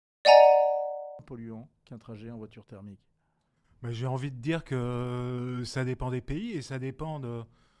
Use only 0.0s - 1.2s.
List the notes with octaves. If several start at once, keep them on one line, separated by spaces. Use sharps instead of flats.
D5 D#5 F#5 G#5 A#5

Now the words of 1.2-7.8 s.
polluant qu'un trajet en voiture thermique? J'ai envie de dire que ça dépend des pays et ça dépend de,